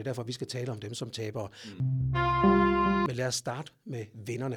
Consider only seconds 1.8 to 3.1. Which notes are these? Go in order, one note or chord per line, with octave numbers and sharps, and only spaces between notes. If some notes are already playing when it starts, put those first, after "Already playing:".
Already playing: C3
C2
F4
G3 F4
G3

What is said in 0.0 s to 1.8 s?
Det er derfor, vi skal tale om dem som tabere. Mm.